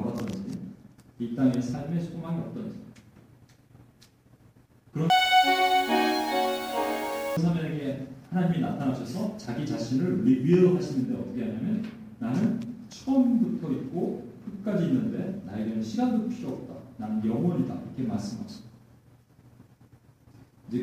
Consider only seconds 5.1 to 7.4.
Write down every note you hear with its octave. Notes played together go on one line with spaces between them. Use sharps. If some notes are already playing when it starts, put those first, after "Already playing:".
Already playing: F#5
C#4 F#4
A#3 D#4 F#4 G#5
C#4 F#4 F#5
A#3 D#4 G#4 C#5